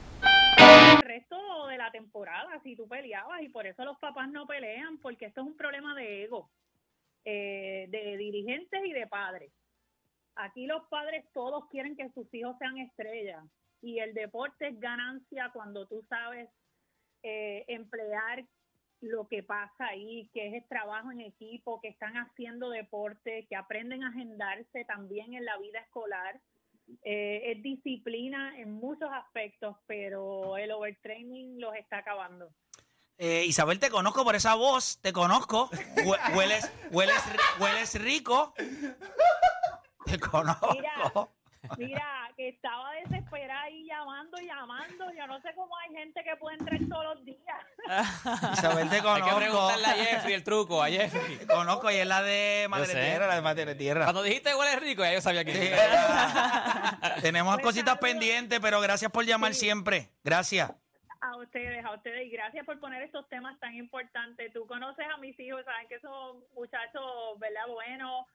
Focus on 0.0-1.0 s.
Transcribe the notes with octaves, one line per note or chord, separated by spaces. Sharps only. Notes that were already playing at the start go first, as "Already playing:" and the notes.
G5
G#3 B3 D4 D#4 B4 D#5